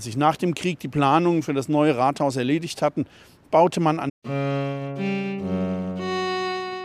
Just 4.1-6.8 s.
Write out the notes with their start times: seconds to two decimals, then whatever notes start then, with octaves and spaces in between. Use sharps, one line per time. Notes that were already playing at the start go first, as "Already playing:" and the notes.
4.26 C#3
4.98 G3
5.41 F#2
6.00 F#4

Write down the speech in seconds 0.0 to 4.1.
sich nach dem Krieg die Planungen für das neue Rathaus erledigt hatten, baute man an